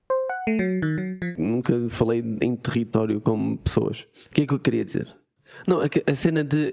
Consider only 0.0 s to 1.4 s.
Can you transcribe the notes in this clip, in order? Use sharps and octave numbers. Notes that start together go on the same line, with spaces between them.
C5
F#5
A3
F#3
D#3
F#3
F3